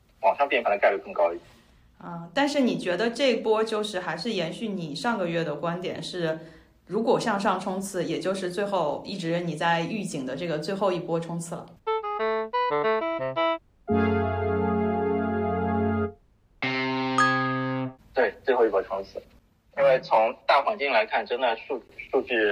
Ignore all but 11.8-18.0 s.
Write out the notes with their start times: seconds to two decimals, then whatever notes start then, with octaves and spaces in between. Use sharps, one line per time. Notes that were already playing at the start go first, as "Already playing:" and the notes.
11.87 A4
12.03 G#4
12.19 A3
12.53 B4
12.70 D3
12.84 A3
13.01 E4
13.19 C3
13.36 E4
13.87 F#2 A3 G#4 F5
16.63 C3
17.18 D#6 G#6